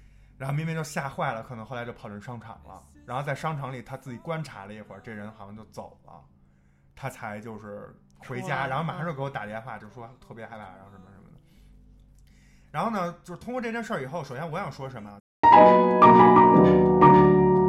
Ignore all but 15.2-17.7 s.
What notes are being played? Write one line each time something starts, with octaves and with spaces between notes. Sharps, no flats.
A#5
A#2 F#3 B3 D#4 G#5 B5
B2 F#3 A#3 A#5 D6
G#5 B5
A#5 D6
D#2 D#3 F#3 B3 D4
D2 D3 F#3 A#5 D6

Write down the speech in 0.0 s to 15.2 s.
然后明明就吓坏了，可能后来就跑进商场了。然后在商场里，他自己观察了一会儿，这人好像就走了，他才就是回家，然后马上就给我打电话，就说特别害怕，然后什么什么的。然后呢，就是通过这件事儿以后，首先我想说什么呢？